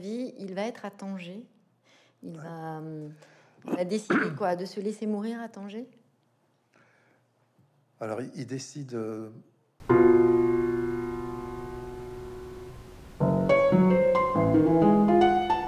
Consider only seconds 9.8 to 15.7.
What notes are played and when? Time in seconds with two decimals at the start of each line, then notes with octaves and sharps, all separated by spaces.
9.89 B2 F4
13.20 F#1
13.49 C#5
13.72 F#3
13.90 C5
14.15 C6
14.35 A1
14.54 D#3
14.66 E3
14.82 G#3
15.08 F4
15.21 F#5
15.50 A5